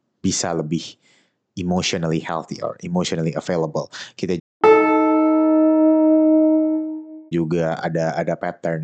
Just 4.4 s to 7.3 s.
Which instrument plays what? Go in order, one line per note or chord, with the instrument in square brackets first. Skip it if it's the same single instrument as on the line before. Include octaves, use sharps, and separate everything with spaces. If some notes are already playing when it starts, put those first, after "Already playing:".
[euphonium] D#4 [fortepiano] A4